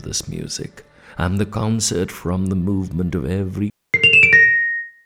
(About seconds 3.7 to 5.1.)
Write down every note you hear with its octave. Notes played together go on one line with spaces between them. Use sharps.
C7
F7
E7
D7
A#6